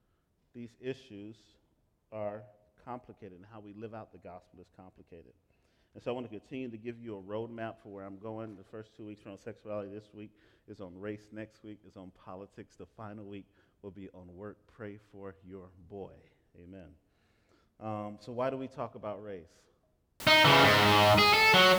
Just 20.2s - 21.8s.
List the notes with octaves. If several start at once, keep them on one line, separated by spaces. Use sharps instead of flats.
D#4
C#3 E3
G#2
G#4
A4
F#3